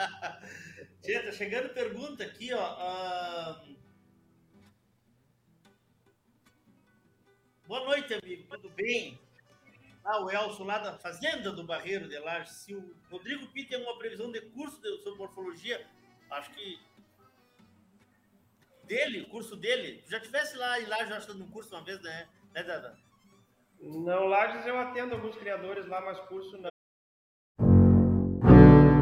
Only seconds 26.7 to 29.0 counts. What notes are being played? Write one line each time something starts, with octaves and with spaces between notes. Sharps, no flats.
F#1
B1 D3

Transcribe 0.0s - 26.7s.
Tia, tá chegando pergunta aqui, ó. Boa noite, amigo, tudo bem? Ah, o Elson lá da Fazenda do Barreiro de Laje. Se o Rodrigo Pinto tem uma previsão de curso de, sobre morfologia, acho que dele, o curso dele. Já tivesse lá em Lages, acho, no curso uma vez, né, né Dada? Não, Lages eu atendo alguns criadores lá, mas curso não.